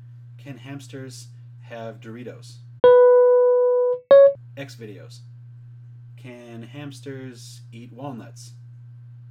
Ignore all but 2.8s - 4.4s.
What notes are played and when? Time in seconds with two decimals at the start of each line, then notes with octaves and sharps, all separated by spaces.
2.84 B4
4.11 C#5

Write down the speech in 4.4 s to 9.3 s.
X videos. Can hamsters eat walnuts?